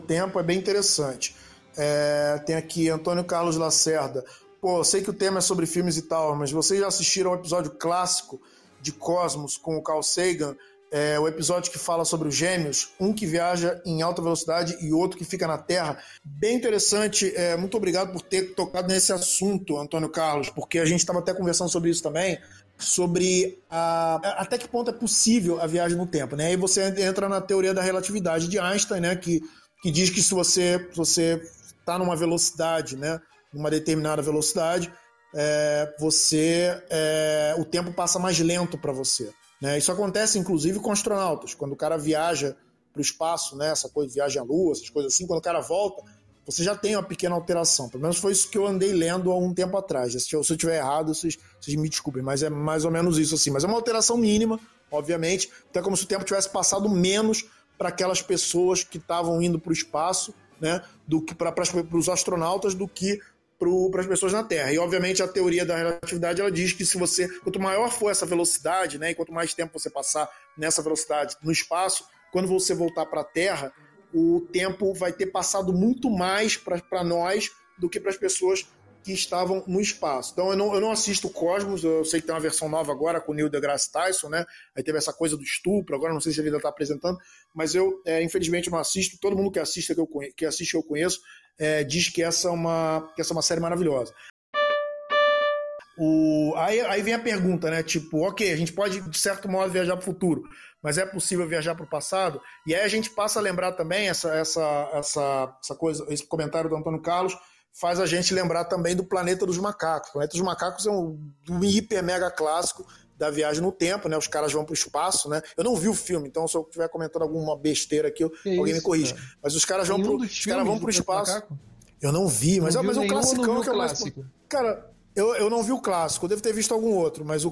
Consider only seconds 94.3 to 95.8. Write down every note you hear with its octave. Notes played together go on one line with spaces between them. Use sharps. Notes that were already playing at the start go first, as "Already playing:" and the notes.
D5
D5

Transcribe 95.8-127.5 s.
O, aí, aí vem a pergunta, né? Tipo, ok, a gente pode de certo modo viajar para o futuro, mas é possível viajar para o passado? E aí a gente passa a lembrar também essa essa essa essa coisa, esse comentário do Antônio Carlos faz a gente lembrar também do Planeta dos Macacos. O Planeta dos Macacos é um, um hiper mega clássico da viagem no tempo, né? Os caras vão para o espaço, né? Eu não vi o filme, então se eu estiver comentando alguma besteira aqui, Que alguém isso, me corrige. cara? Mas os caras vão pro, dos os caras vão pro espaço. Macaco? Eu não vi, mas, Não é, mas é um classicão que é o mais. clássico? Cara, eu, eu não vi o clássico, eu devo ter visto algum outro, mas o